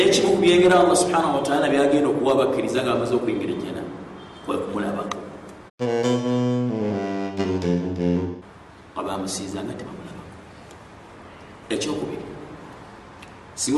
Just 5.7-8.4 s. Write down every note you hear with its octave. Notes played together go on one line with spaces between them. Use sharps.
B2
A#2
B2
B2
A2
G#2
G2
G2
F#2
F2
F#2
F2
F#2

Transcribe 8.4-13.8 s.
nga bamusiiza nga tebamulabako ekyokubiri singa